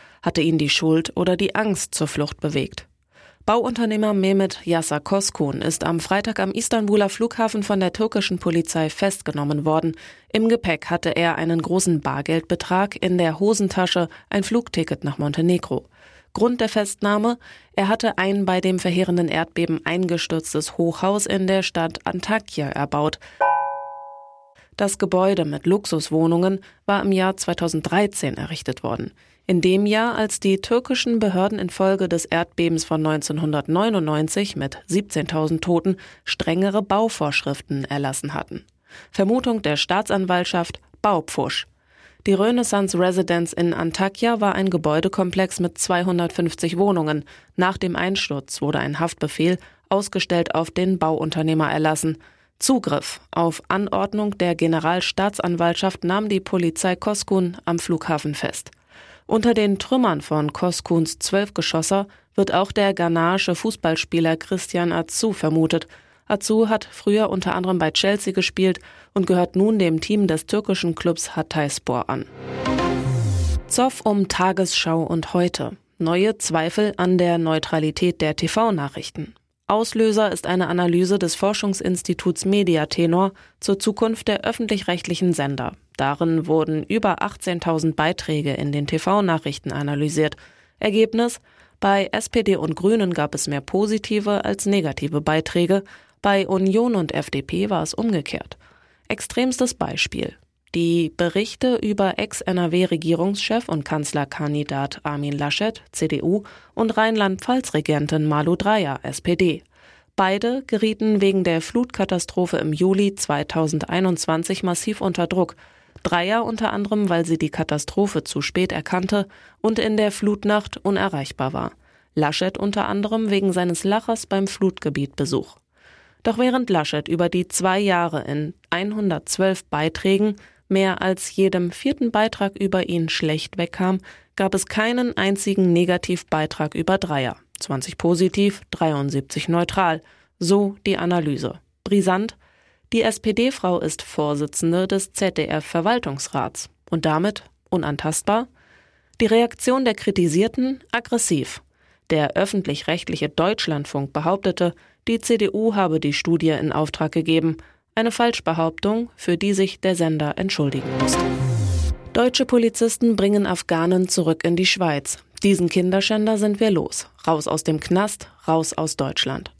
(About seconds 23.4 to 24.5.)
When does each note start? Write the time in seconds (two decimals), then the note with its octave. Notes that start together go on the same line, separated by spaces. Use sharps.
23.41 C#5 F5 G#5 A5 B5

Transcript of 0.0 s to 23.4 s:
Hatte ihn die Schuld oder die Angst zur Flucht bewegt? Bauunternehmer Mehmet Yasa Koskun ist am Freitag am Istanbuler Flughafen von der türkischen Polizei festgenommen worden. Im Gepäck hatte er einen großen Bargeldbetrag, in der Hosentasche ein Flugticket nach Montenegro. Grund der Festnahme, er hatte ein bei dem verheerenden Erdbeben eingestürztes Hochhaus in der Stadt Antakya erbaut.